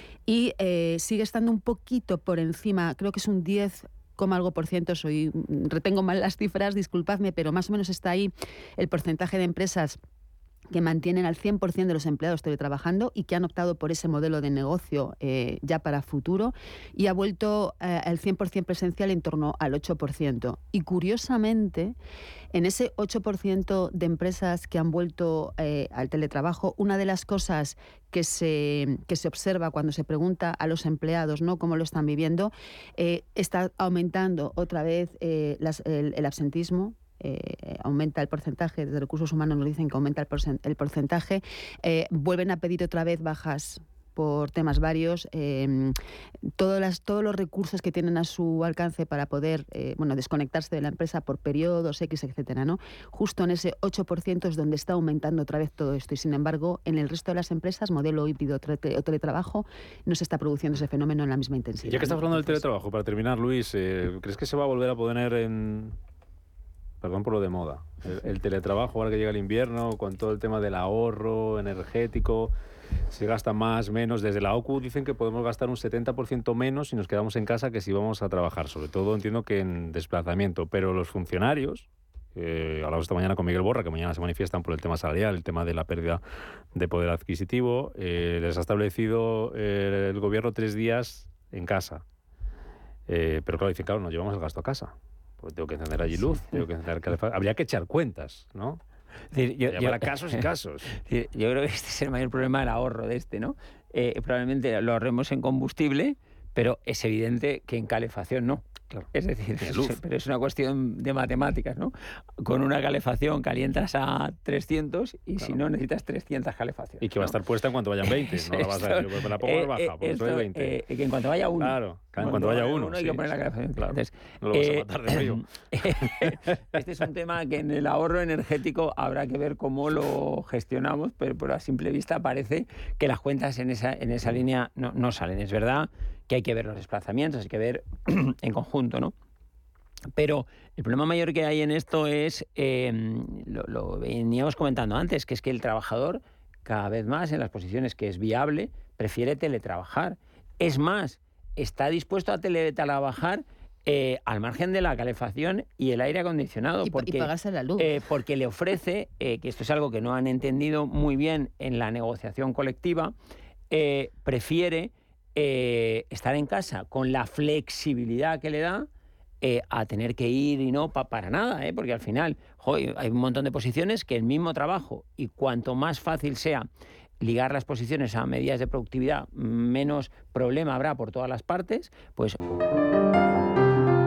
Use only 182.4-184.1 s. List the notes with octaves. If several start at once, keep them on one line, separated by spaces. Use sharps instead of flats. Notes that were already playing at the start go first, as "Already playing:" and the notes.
Already playing: F2
F2
D#5
D3
D5
G3 D#5
F2 F5
F2
C3 G4
C3
F4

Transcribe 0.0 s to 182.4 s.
y eh, sigue estando un poquito por encima, creo que es un 10 algo por ciento, soy, retengo mal las cifras, disculpadme, pero más o menos está ahí el porcentaje de empresas que mantienen al 100% de los empleados teletrabajando y que han optado por ese modelo de negocio eh, ya para futuro y ha vuelto eh, al 100% presencial en torno al 8%. Y curiosamente, en ese 8% de empresas que han vuelto eh, al teletrabajo, una de las cosas que se, que se observa cuando se pregunta a los empleados ¿no? cómo lo están viviendo, está aumentando otra vez el absentismo, eh, aumenta el porcentaje, desde recursos humanos nos dicen que aumenta el, porcentaje, eh, vuelven a pedir otra vez bajas por temas varios, eh, todos, las, todos los recursos que tienen a su alcance para poder bueno, desconectarse de la empresa por periodos X, etcétera, ¿no? Justo en ese 8% es donde está aumentando otra vez todo esto. Y sin embargo, en el resto de las empresas, modelo híbrido o teletrabajo, no se está produciendo ese fenómeno en la misma intensidad. Ya que estamos hablando del teletrabajo, para terminar, Luis, ¿crees que se va a volver a poner en, perdón por lo de moda, el, teletrabajo ahora que llega el invierno, con todo el tema del ahorro energético, se gasta más, menos. Desde la OCU dicen que podemos gastar un 70% menos si nos quedamos en casa que si vamos a trabajar, sobre todo entiendo que en desplazamiento, pero los funcionarios, eh, hablamos esta mañana con Miguel Borra, que mañana se manifiestan por el tema salarial, el tema de la pérdida de poder adquisitivo. Eh, les ha establecido eh, el gobierno tres días en casa. Eh, pero claro, dicen, claro, nos llevamos el gasto a casa Pues tengo que encender allí luz, tengo que encender calefacción. Habría que echar cuentas, ¿no? Decir, yo, casos y casos. Decir, Yo creo que este es el mayor problema del ahorro de este, ¿no? Eh, probablemente lo ahorremos en combustible, pero es evidente que en calefacción no. Es decir, luz. pero es una cuestión de matemáticas, ¿no? Con una calefacción calientas a 300 y si no necesitas 300 calefacciones. Y que va a estar puesta en cuanto vayan 20. No la vas a decir, pues la pongo más baja, pues esto, soy 20. eh, que en cuanto vaya uno. Claro, claro, en cuanto vaya uno. hay que sí, poner la calefacción. claro. Entonces, No lo vas a eh, matar de frío. este es un tema que en el ahorro energético habrá que ver cómo lo gestionamos, pero por a simple vista parece que las cuentas en esa, en esa línea no, no salen. Es verdad que hay que ver los desplazamientos, hay que ver en conjunto, ¿no? Pero el problema mayor que hay en esto es, eh, lo, lo veníamos comentando antes, que es que el trabajador cada vez más en las posiciones que es viable prefiere teletrabajar. Es más, está dispuesto a teletrabajar eh, al margen de la calefacción y el aire acondicionado. Y y porque, pagarse la luz. eh, porque le ofrece, eh, que esto es algo que no han entendido muy bien en la negociación colectiva, prefiere eh, estar en casa con la flexibilidad que le da eh, a tener que ir y no pa- para nada, ¿eh? porque al final hay un montón de posiciones que el mismo trabajo y cuanto más fácil sea ligar las posiciones a medidas de productividad, menos problema habrá por todas las partes, pues